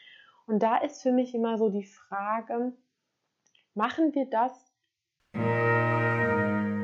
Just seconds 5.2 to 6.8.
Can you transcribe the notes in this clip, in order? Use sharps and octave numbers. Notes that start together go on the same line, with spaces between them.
A#2 D#4 A#4 D#5
G#2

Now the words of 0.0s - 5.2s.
Und da ist für mich immer so die Frage, machen wir das,